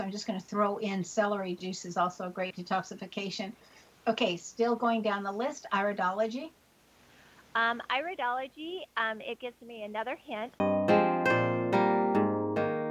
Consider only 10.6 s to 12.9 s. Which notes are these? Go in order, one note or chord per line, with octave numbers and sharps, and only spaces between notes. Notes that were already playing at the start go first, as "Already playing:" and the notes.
Already playing: G2 C4 D#5
F3 G#3 C4
A#2 C5 D5
G3 A#3 A#4
G#2
D#3 A#3